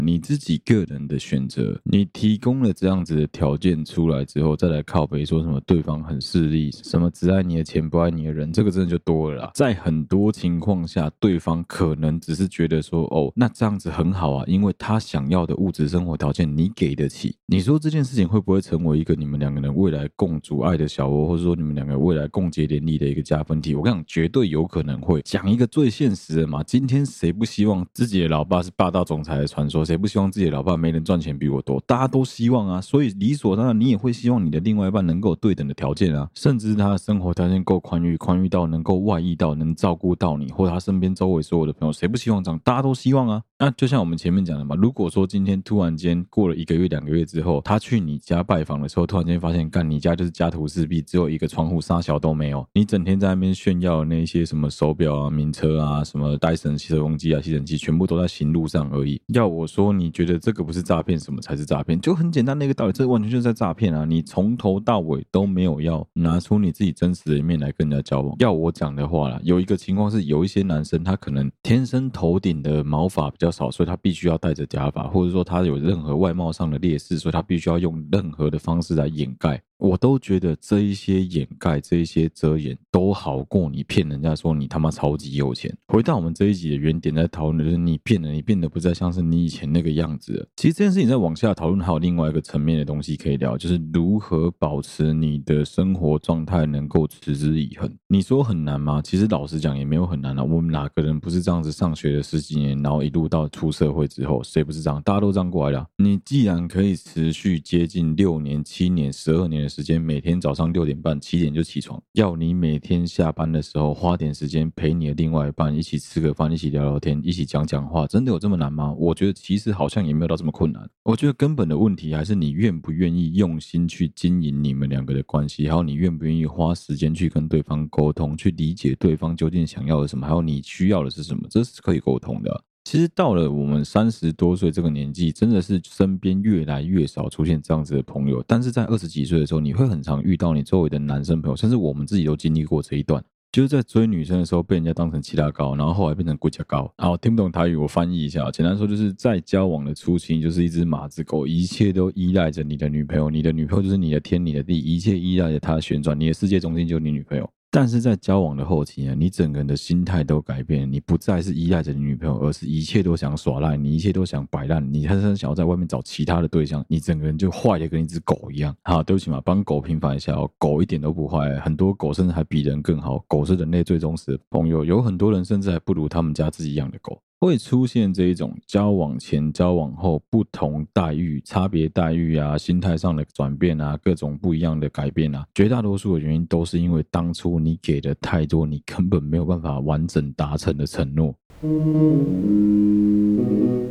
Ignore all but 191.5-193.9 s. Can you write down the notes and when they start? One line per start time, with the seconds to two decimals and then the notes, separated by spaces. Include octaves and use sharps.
191.63 D#3
191.79 D#3
191.94 D#3
192.09 C#3
192.26 F#2
192.42 G#2
193.37 B2
193.49 G#2
193.60 B2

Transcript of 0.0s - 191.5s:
你自己个人的选择，你提供了这样子的条件出来之后，再来靠背说什么对方很势利，什么只爱你的钱不爱你的人，这个真的就多了啦。再很多情况下，对方可能只是觉得说，哦，那这样子很好啊，因为他想要的物质生活条件你给得起。你说这件事情会不会成为一个你们两个人未来共组爱的小窝，或者说你们两个未来共结连理的一个加分题？我跟你讲，绝对有可能会。讲一个最现实的嘛，今天谁不希望自己的老爸是霸道总裁的传说？谁不希望自己的老爸没人赚钱比我多？大家都希望啊，所以理所当然，你也会希望你的另外一半能够有对等的条件啊，甚至他的生活条件够宽裕，宽裕到能够外溢到能照顾到你，或他身边周围所有的朋友，谁不希望这样？大家都希望啊。那就像我们前面讲的嘛，如果说今天突然间过了一个月、两个月之后，他去你家拜访的时候，突然间发现，干你家就是家徒四壁，只有一个窗户，啥小都没有，你整天在那边炫耀那些什么手表啊、名车啊、什么戴森吸尘机啊、吸尘器，全部都在行路上而已。要我说，你觉得这个不是诈骗，什么才是诈骗？就很简单的一个道理，这完全就是在诈骗啊！你从头到尾都没有要拿出你自己真实的一面来跟人家交往。要我讲的话啦，有一个情况是，有一些男生他可能天生头顶的毛发比较少，所以他必须。要戴着假发，或者说他有任何外貌上的劣势，所以他必须要用任何的方式来掩盖。我都觉得这一些掩盖、这一些遮掩，都好过你骗人家说你他妈超级有钱。回到我们这一集的原点，在讨论的就是你变了，你变得不再像是你以前那个样子了。其实这件事情在往下讨论，还有另外一个层面的东西可以聊，就是如何保持你的生活状态能够持之以恒。你说很难吗？其实老实讲也没有很难啊。我们哪个人不是这样子上学了十几年，然后一路到出社会之后，谁不是这样？大家都这样过来的。你既然可以持续接近六年、七年、十二年。时间每天早上六点半七点就起床，要你每天下班的时候花点时间陪你的另外一半一起吃个饭，一起聊聊天，一起讲讲话，真的有这么难吗？我觉得其实好像也没有到这么困难。我觉得根本的问题还是你愿不愿意用心去经营你们两个的关系，还有你愿不愿意花时间去跟对方沟通，去理解对方究竟想要的什么，还有你需要的是什么，这是可以沟通的。其实到了我们三十多岁这个年纪，真的是身边越来越少出现这样子的朋友。但是在二十几岁的时候，你会很常遇到你周围的男生朋友，甚至我们自己都经历过这一段，就是在追女生的时候被人家当成七大高，然后后来变成龟甲高。好，听不懂台语，我翻译一下。简单说，就是在交往的初期，就是一只马子狗，一切都依赖着你的女朋友，你的女朋友就是你的天，你的地，一切依赖着她旋转，你的世界中心就是你女朋友。但是在交往的后期呢，你整个人的心态都改变，你不再是依赖着你女朋友，而是一切都想耍赖，你一切都想摆烂，你甚至想要在外面找其他的对象，你整个人就坏的跟一只狗一样。好，对不起嘛，帮狗平反一下哦，狗一点都不坏，很多狗甚至还比人更好，狗是人类最忠实的朋友，有很多人甚至还不如他们家自己养的狗。会出现这一种交往前、交往后不同待遇、差别待遇啊，心态上的转变啊，各种不一样的改变啊，绝大多数的原因都是因为当初你给的太多，你根本没有办法完整达成的承诺。